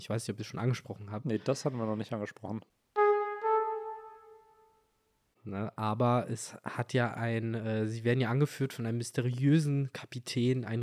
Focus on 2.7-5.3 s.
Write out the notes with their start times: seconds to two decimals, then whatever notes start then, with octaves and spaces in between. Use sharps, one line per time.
2.97 G#4
3.43 A4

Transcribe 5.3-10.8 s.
Ne? Aber es hat ja ein, äh, sie werden ja angeführt von einem mysteriösen Kapitän, ein